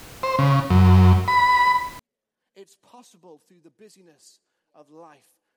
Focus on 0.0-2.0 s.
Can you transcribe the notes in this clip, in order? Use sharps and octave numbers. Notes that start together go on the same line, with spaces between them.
C5
C#3
F#2
B5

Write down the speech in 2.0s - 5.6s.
It's possible through the busyness of life